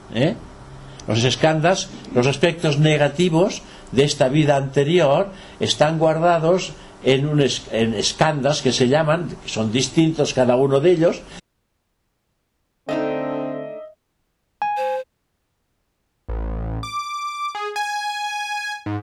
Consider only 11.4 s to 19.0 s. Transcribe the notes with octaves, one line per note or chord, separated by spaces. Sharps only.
D3 A3 C4 D4 D#4 D#5 E5
G#5
C5
A1
D6
G#4
G#5
G#2